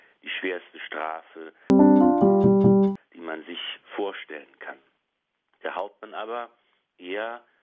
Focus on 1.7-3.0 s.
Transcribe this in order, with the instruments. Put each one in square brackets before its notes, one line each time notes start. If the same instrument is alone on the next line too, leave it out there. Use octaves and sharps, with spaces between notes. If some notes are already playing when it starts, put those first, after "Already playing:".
Already playing: [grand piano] G3 [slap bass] C4
[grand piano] D4
F4
G3
G3
G3